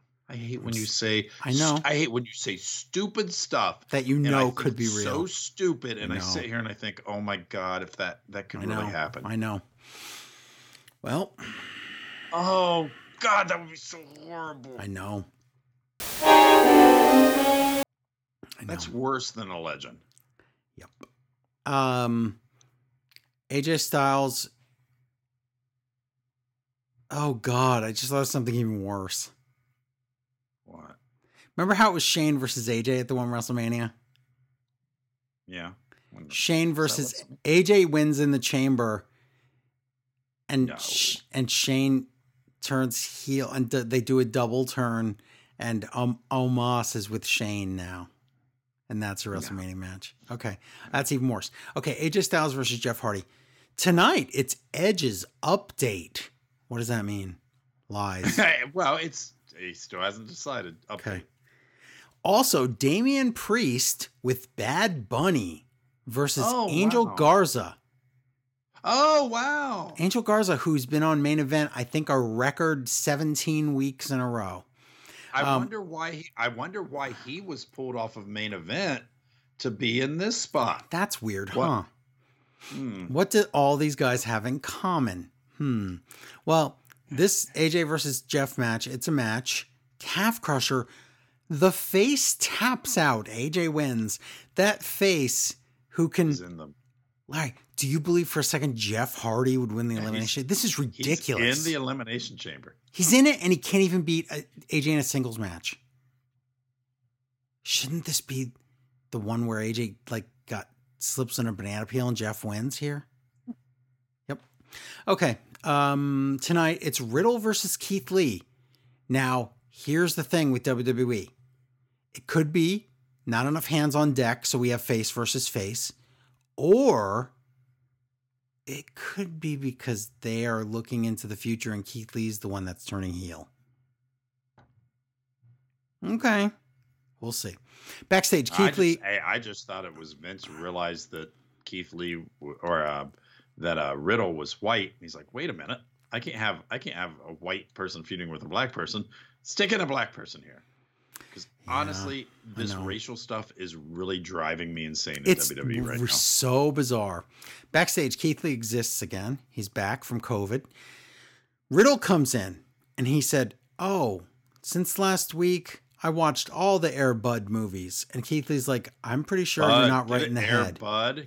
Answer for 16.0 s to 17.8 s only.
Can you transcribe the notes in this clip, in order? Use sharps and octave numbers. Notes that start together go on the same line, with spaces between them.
D#4 F4 G4 G#4 C#5 D5
B3 D4 F#4 G4 A4 C5
C4 D#5
C#4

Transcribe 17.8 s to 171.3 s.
I know. That's worse than a legend. Yep. Um, AJ Styles. Oh God, I just thought of something even worse. What? Remember how it was Shane versus AJ at the one WrestleMania? Yeah. Shane versus AJ wins in the chamber, and No. Sh- and Shane turns heel, and d- they do a double turn, and um, Omos is with Shane now, and that's a WrestleMania match. Okay, that's even worse. Okay, AJ Styles versus Jeff Hardy tonight. It's Edge's update. What does that mean? Lies. well, it's he still hasn't decided. Okay. Okay. Also, Damian Priest with Bad Bunny versus Oh, Angel wow. Garza. Oh wow! Angel Garza, who's been on main event, I think a record 17 weeks in a row. I Um, wonder why he. I wonder why he was pulled off of main event to be in this spot. That's weird, What? huh? Hmm. What do all these guys have in common? Hmm. Well, this AJ versus Jeff match, it's a match. Calf Crusher, the face taps out. AJ wins. That face who can He's in the. Larry, do you believe for a second Jeff Hardy would win the elimination? This is He's ridiculous. in the elimination chamber. He's in it and he can't even beat uh, AJ in a singles match. Shouldn't this be the one where AJ like got slips on a banana peel and Jeff wins here? Yep. Okay. Um tonight it's Riddle versus Keith Lee. Now, here's the thing with WWE it could be not enough hands on deck, so we have face versus face, or it could be because they are looking into the future and Keith Lee's the one that's turning heel. Okay. We'll see. Backstage, Keith I just, Lee. I, I just thought it was Vince realized that Keith Lee or uh, that uh, Riddle was white. He's like, wait a minute, I can't have I can't have a white person feuding with a black person. Stick in a black person here. Because honestly, this racial stuff is really driving me insane in WWE right now. so bizarre. Backstage, Keith Lee exists again. He's back from COVID. Riddle comes in and he said, Oh, since last week, I watched all the Air Bud movies. And Keith Lee's like, I'm pretty sure Bud, you're not right in the air head. Bud?